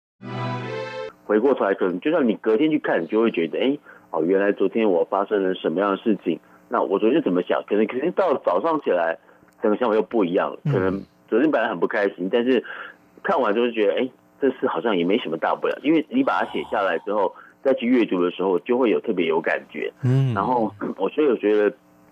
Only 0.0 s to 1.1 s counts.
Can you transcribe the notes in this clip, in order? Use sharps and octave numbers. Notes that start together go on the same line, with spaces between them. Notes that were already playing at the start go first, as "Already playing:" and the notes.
B2 G3 B3 E4 B4
A4 C5